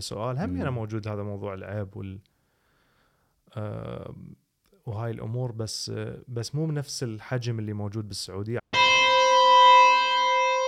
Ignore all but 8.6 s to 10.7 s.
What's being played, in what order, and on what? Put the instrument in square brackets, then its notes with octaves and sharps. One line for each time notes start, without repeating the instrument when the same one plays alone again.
[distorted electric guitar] C5 [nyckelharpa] B5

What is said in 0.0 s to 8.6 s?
سؤال هم. يعني موجود هذا موضوع العيب وال أه، وهاي الأمور بس بس مو بنفس الحجم اللي موجود بالسعودية